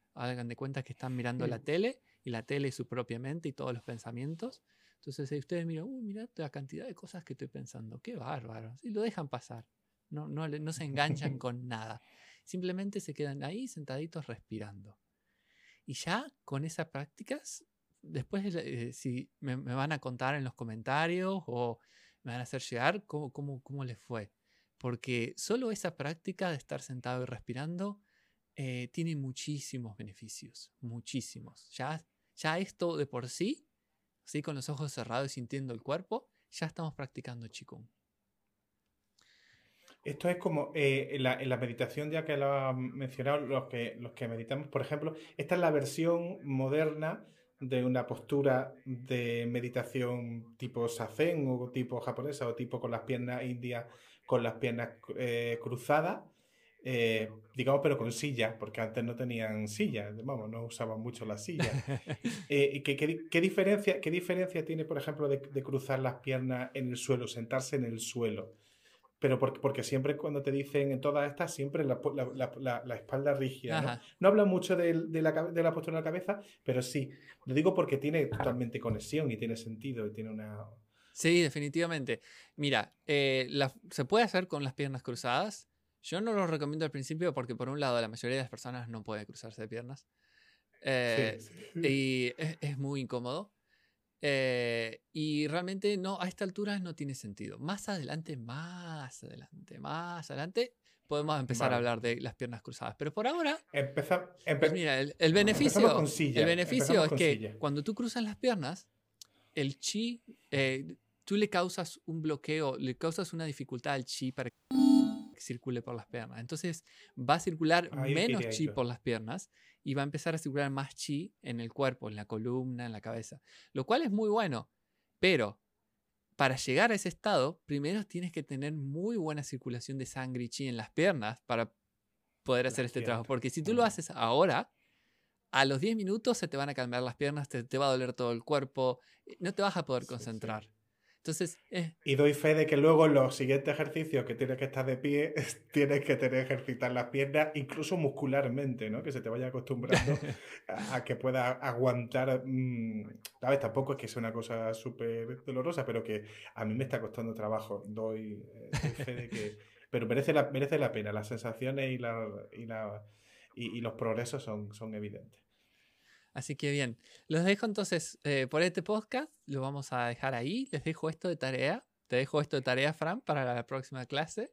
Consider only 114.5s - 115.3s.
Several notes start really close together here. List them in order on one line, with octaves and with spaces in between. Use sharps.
C4 D4 A3